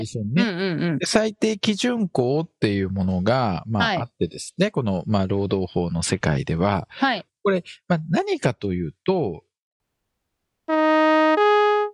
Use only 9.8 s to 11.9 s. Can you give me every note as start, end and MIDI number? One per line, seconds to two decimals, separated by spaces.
10.70 11.32 63
11.37 11.84 68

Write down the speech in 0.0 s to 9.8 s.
一緒にね。うんうんうん。で最低基準項っていうものが、まあ、はいあってですね、この、まあ、労働法の世界では、はい。まあ、何かというと、